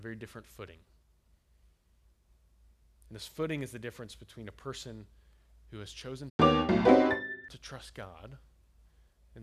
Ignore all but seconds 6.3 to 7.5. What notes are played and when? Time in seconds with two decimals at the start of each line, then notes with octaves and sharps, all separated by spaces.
6.39 D#2 D#3 B3 C#5 D6 F7
6.69 B1 A2
6.85 C4 C#4 D#4 F#4 G4 B4
7.11 A6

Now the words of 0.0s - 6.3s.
very different footing. And this footing is the difference between a person who has chosen